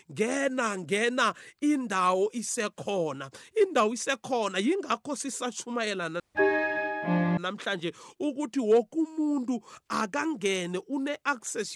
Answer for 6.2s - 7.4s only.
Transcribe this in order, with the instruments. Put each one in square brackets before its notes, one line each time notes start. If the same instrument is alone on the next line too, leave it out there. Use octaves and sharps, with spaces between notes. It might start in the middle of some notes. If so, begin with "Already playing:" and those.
[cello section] D#4 [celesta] G4 D#5 G#6 [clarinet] G#5
[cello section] F3 D4